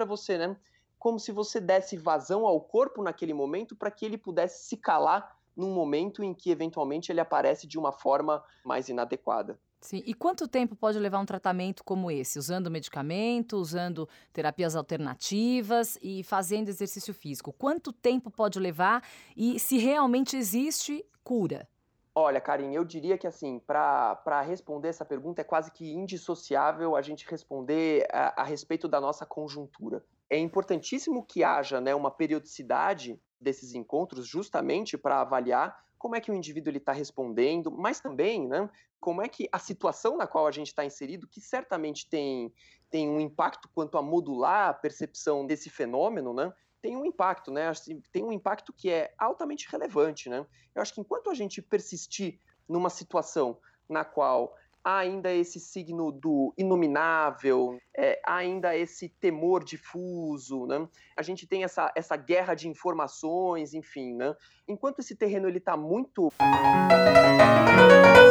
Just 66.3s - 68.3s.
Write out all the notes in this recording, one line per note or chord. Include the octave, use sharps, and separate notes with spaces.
C#3 G#5
C#3 A#5
G#5
F#3
B3 E5
C#3 D#5
E5
C#3
A#2 D#5
E4
A#4
F#3
B4
C#4 C#5
A#2 A#4
B4